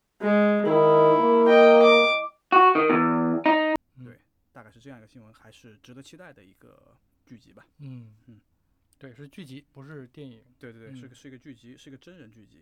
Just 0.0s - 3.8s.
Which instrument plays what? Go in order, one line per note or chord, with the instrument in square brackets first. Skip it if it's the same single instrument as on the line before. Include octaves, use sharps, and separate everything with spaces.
[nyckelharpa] G#3
[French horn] D#3 [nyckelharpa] E4
[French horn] A#3
[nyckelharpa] D#5 G5
D6
[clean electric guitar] F#4
D#3
E2
D#4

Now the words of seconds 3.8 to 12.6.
嗯对，大概是这样一个新闻，还是值得期待的一个剧集吧。嗯嗯，对，是剧集，不是电影。对对对，是嗯个是一个剧集，是一个真人剧集。